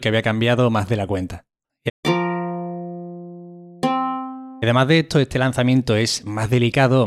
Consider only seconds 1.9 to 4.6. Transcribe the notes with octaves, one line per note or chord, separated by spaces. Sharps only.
F3 A#4 D6
C4